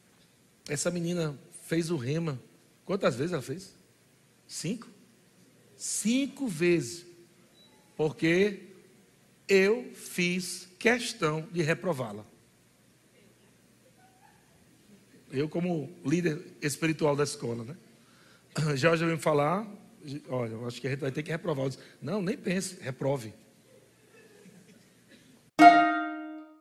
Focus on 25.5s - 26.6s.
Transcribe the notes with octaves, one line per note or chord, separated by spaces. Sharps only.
D#4 F5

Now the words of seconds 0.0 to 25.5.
essa menina fez o rema. Quantas vezes ela fez? Cinco? Cinco vezes. Porque eu fiz questão de reprová-la. Eu, como líder espiritual da escola, né? Já já me falar, olha, acho que a gente vai ter que reprovar. Disse, não, nem pense, reprove.